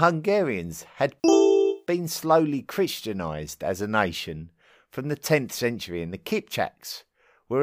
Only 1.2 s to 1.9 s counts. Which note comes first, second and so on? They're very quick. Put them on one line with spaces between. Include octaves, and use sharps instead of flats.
E4 G4 A4